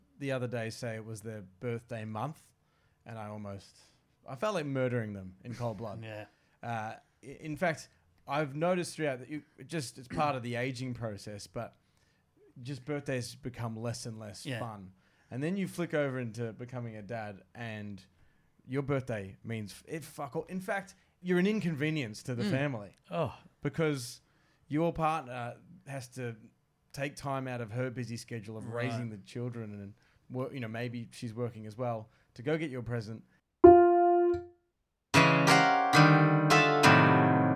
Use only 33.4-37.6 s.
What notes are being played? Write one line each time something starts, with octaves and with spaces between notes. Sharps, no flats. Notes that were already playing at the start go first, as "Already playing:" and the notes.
F4
C#3 E3 G#3 C#4
G4 A#4 C5 C#5 F5 F#5
D3 D#3 G3
F4 F#4 G#4 A4 E5 A5
A2 C3 D#3 F#3 G3